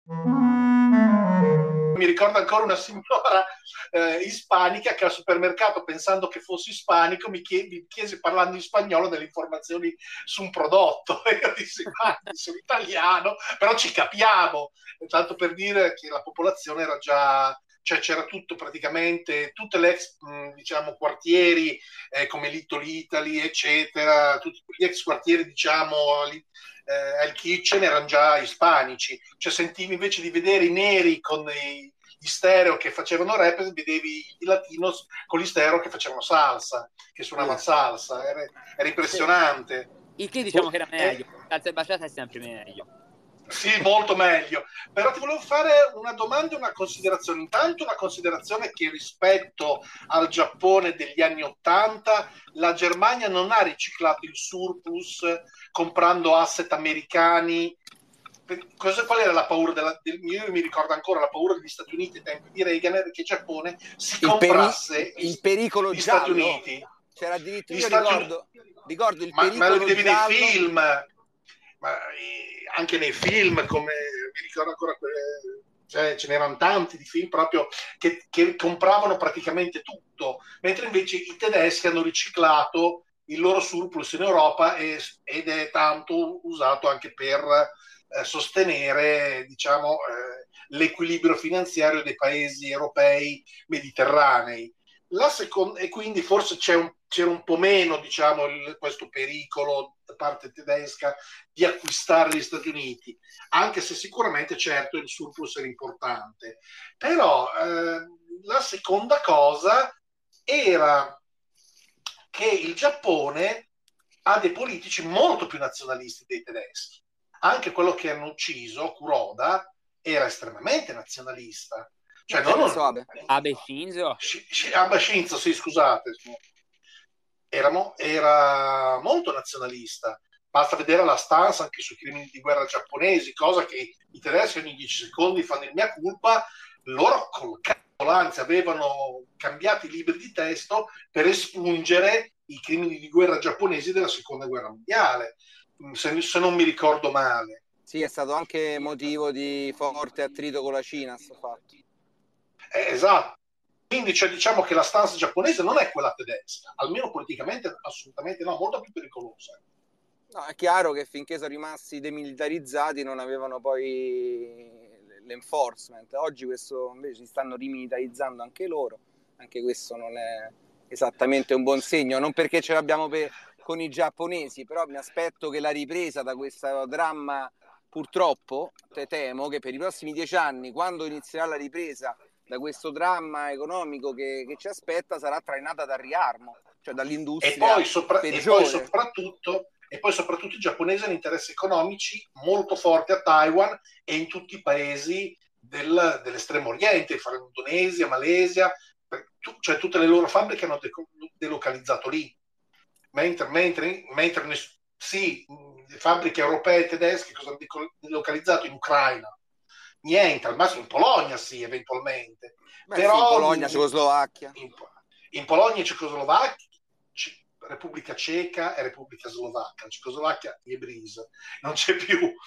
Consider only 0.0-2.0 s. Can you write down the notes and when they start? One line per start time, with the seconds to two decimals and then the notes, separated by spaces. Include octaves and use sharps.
0.09 E3
0.26 B3
0.32 C#4
0.40 B3
0.92 A3
1.08 G#3
1.24 F#3
1.41 D#3
1.57 D#3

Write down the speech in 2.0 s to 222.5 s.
Mi ricordo ancora una signora eh, ispanica che al supermercato, pensando che fossi ispanico, mi, chiede, mi chiese parlando in spagnolo delle informazioni su un prodotto. E io dissi: ah, sono italiano, però ci capiamo. Tanto per dire che la popolazione era già cioè c'era tutto praticamente, tutte le ex diciamo, quartieri eh, come Little Italy, eccetera, tutti gli ex quartieri diciamo eh, al kitchen erano già ispanici, cioè sentivi invece di vedere i neri con i, gli stereo che facevano rap, vedevi i latinos con gli stereo che facevano salsa, che suonavano salsa, era, era impressionante. Il che diciamo che era meglio, salsa e baciata è sempre meglio. Sì, molto meglio. Però ti volevo fare una domanda e una considerazione. Intanto una considerazione che rispetto al Giappone degli anni Ottanta, la Germania non ha riciclato il surplus comprando asset americani. Cosa, qual era la paura della, del, io mi ricordo ancora la paura degli Stati Uniti ai tempi di Reagan che il Giappone si il comprasse peri- il pericolo gli giallo. Stati Uniti c'era addirittura io ricordo, ricordo il ma, pericolo ma lo vedevi giallo. nei film ma anche nei film come mi ricordo ancora cioè, ce n'erano tanti di film proprio che, che compravano praticamente tutto, mentre invece i tedeschi hanno riciclato il loro surplus in Europa e, ed è tanto usato anche per eh, sostenere diciamo, eh, l'equilibrio finanziario dei paesi europei mediterranei. Seconda, e quindi forse c'è un, c'era un po' meno diciamo, il, questo pericolo da parte tedesca di acquistare gli Stati Uniti, anche se sicuramente certo il surplus era importante. Però eh, la seconda cosa era che il Giappone ha dei politici molto più nazionalisti dei tedeschi. Anche quello che hanno ucciso, Kuroda, era estremamente nazionalista. Cioè, non, non... Abe. Abe Shinzo? Abe Shinzo, sì, scusate. Era, era molto nazionalista. Basta vedere la stanza anche sui crimini di guerra giapponesi, cosa che i tedeschi ogni 10 secondi fanno il mia colpa. Loro col cazzo anzi avevano cambiato i libri di testo per espungere i crimini di guerra giapponesi della seconda guerra mondiale, se, se non mi ricordo male. Sì, è stato anche motivo di forte attrito con la Cina, sto fatto. Eh, esatto. Quindi cioè, diciamo che la stanza giapponese non è quella tedesca, almeno politicamente assolutamente no, molto più pericolosa. No, è chiaro che finché sono rimasti demilitarizzati non avevano poi l'enforcement. Oggi questo invece si stanno rimilitarizzando anche loro, anche questo non è esattamente un buon segno, non perché ce l'abbiamo per, con i giapponesi, però mi aspetto che la ripresa da questo dramma, purtroppo, te temo che per i prossimi dieci anni, quando inizierà la ripresa da questo dramma economico che, che ci aspetta, sarà trainata dal riarmo, cioè dall'industria. E poi, sopra- e poi soprattutto e poi soprattutto i giapponesi hanno interessi economici molto forti a Taiwan e in tutti i paesi del, dell'estremo oriente, fra l'Indonesia, Malesia, cioè tutte le loro fabbriche hanno de- delocalizzato lì. Mentre, mentre, mentre sì, le fabbriche europee e tedesche cosa hanno delocalizzato in Ucraina? Niente, al massimo in Polonia sì, eventualmente. Beh, Però, sì, in Polonia, Cecoslovacchia. In, in Polonia e Cecoslovacchia Repubblica Ceca e Repubblica Slovacca. La Cecoslovacchia è Brise, non c'è più,